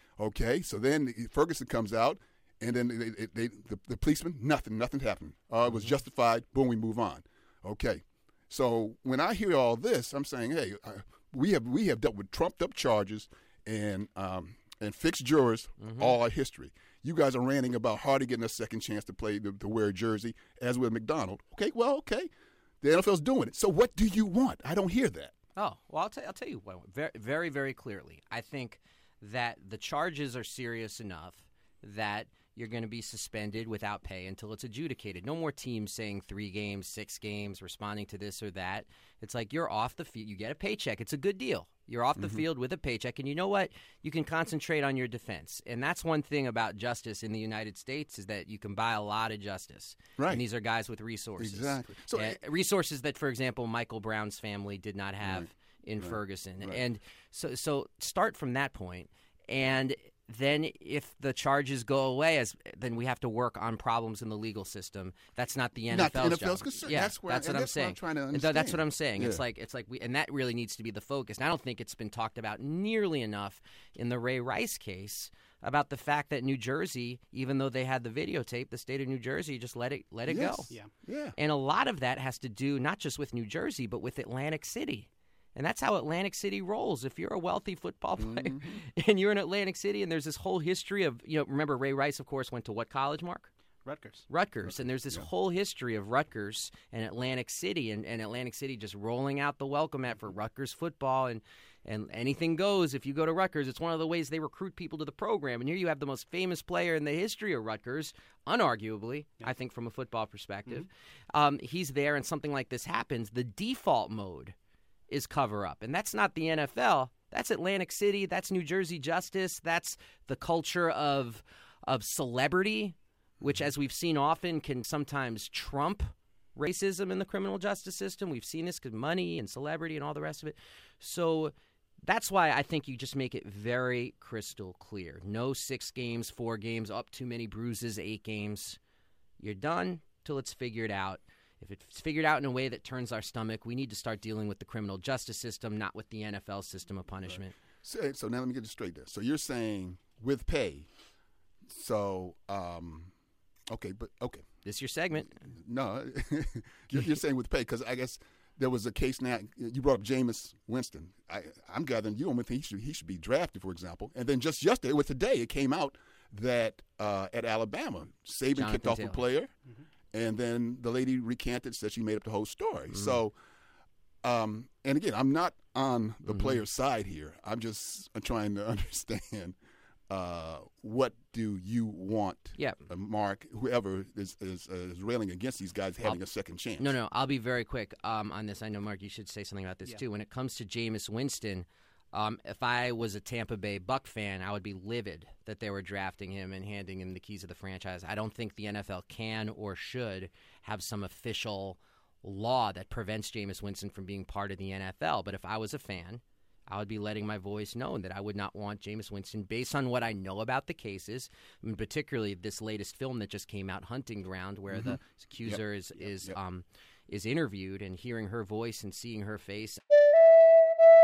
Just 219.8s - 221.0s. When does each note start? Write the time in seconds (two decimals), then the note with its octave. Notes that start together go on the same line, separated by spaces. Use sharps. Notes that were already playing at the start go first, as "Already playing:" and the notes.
219.91 D5
220.13 E5
220.78 E5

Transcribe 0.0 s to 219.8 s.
Okay, so then Ferguson comes out, and then they, they, they, the, the policeman, nothing, nothing happened. Uh, it was justified. Boom, we move on. Okay, so when I hear all this, I'm saying, hey, uh, we have we have dealt with trumped up charges and um, and fixed jurors all our history. You guys are ranting about Hardy getting a second chance to play to, to wear a jersey, as with McDonald. Okay, well, okay, the NFL's doing it. So what do you want? I don't hear that. Oh well, I'll, tell I'll tell you what, very, very, very clearly. I think that the charges are serious enough that you're going to be suspended without pay until it's adjudicated. No more teams saying three games, six games, responding to this or that. It's like you're off the field. You get a paycheck. It's a good deal. You're off the field with a paycheck, and you know what? You can concentrate on your defense, and that's one thing about justice in the United States is that you can buy a lot of justice. Right. And these are guys with resources. Exactly. So- Uh, resources that, for example, Michael Brown's family did not have in Ferguson. And so, so start from that point, and then if the charges go away, as then we have to work on problems in the legal system. That's not the NFL's Not the NFL's job. concern. Yeah, That's where- that's and what I'm that's what I'm saying. trying to And That's what I'm saying. It's like it's like we, and that really needs to be the focus. And I don't think it's been talked about nearly enough in the Ray Rice case about the fact that New Jersey, even though they had the videotape, the state of New Jersey just let it let it Yes. go. Yeah. Yeah. And a lot of that has to do not just with New Jersey, but with Atlantic City. And that's how Atlantic City rolls. If you're a wealthy football player Mm-hmm. and you're in Atlantic City and there's this whole history of, you know, remember Ray Rice, of course, went to what college, Mark? Rutgers. Rutgers. And there's this whole history of Rutgers and Atlantic City and, and Atlantic City just rolling out the welcome mat for Rutgers football and, and anything goes if you go to Rutgers. It's one of the ways they recruit people to the program. And here you have the most famous player in the history of Rutgers, unarguably, I think, from a football perspective. Um, he's there and something like this happens. The default mode is cover up. And that's not the NFL. That's Atlantic City. That's New Jersey justice. That's the culture of of celebrity, which, mm-hmm. as we've seen often, can sometimes trump racism in the criminal justice system. We've seen this because money and celebrity and all the rest of it. So that's why I think you just make it very crystal clear. No six games, four games, up too many bruises, eight games. You're done till it's figured out. If it's figured out in a way that turns our stomach, we need to start dealing with the criminal justice system, not with the NFL system of punishment. So, so now let me get this straight there. So you're saying with pay. So, um, okay, but okay. This your segment. No, you're, you're saying with pay because I guess there was a case now. You brought up Jameis Winston. I, I'm gathering you don't think he should, he should be drafted, for example. And then just yesterday, with today, it came out that uh, at Alabama, Saban Jonathan kicked off Taylor. a player, and then the lady recanted, said she made up the whole story. Mm-hmm. So, um, and again, I'm not on the Mm-hmm. player's side here. I'm just trying to understand uh, what do you want, Yeah. uh, Mark, whoever is, is, uh, is railing against these guys having a second chance. No, no, I'll be very quick um, on this. I know, Mark, you should say something about this too. When it comes to Jameis Winston, Um, if I was a Tampa Bay Buck fan, I would be livid that they were drafting him and handing him the keys of the franchise. I don't think the NFL can or should have some official law that prevents Jameis Winston from being part of the NFL. But if I was a fan, I would be letting my voice known that I would not want Jameis Winston, based on what I know about the cases, mean, particularly this latest film that just came out, Hunting Ground, where the accuser is is um, is interviewed and hearing her voice and seeing her face.